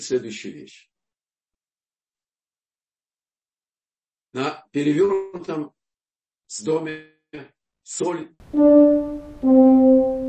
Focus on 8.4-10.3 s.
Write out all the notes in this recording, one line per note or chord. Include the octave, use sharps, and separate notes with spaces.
D4
C4